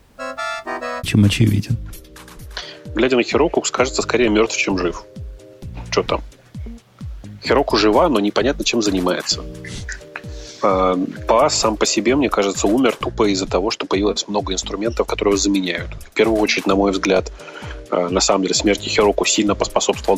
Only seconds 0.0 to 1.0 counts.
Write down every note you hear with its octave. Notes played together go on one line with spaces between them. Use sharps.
C4 C#5 E5 E6 F6
E5 F5 A5 D6 E6 F6
B3 E4 F4 G4 D#5 A#5
B3 B4 C#5 D#5 E5 E6